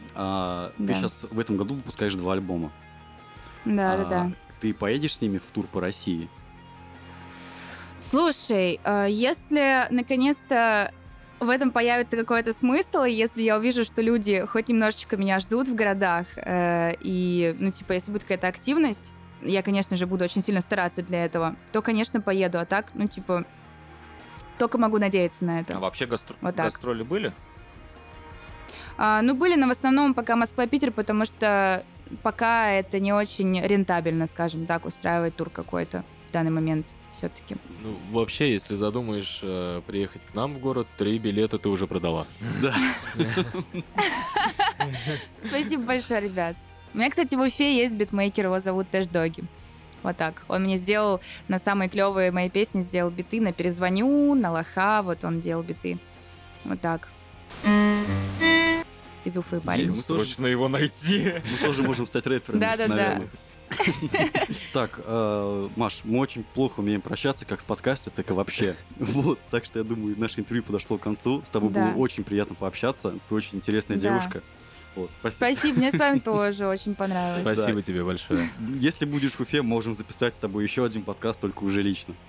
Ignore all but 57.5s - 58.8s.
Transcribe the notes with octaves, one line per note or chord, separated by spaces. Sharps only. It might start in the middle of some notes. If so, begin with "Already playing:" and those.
G#3
G2
E4